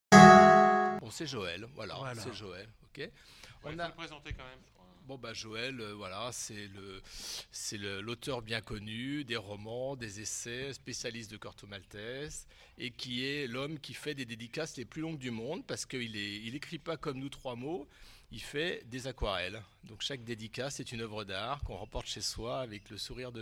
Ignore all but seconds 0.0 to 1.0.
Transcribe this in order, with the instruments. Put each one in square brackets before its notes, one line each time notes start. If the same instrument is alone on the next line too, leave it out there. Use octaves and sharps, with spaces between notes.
[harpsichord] G#3 F#4 G#4 E5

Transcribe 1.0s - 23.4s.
Bon, c'est Joël, voilà, c'est Joël, ok. on a... le présenter quand même. Bon bah Joël, euh, voilà, c'est le c'est l'auteur bien connu des romans, des essais, spécialiste de Corto Maltese, et qui est l'homme qui fait des dédicaces les plus longues du monde parce qu'il est il écrit pas comme nous trois mots, il fait des aquarelles. Donc chaque dédicace est une œuvre d'art qu'on remporte chez soi avec le sourire de